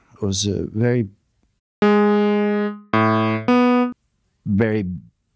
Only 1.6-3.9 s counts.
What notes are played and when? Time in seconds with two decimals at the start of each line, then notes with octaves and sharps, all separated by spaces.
1.82 G#3
2.93 A2
3.48 B3